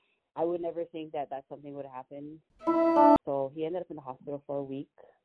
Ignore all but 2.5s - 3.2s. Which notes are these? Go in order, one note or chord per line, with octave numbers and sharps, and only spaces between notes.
E4 E5
D4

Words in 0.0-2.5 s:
I would never think that that something would happen.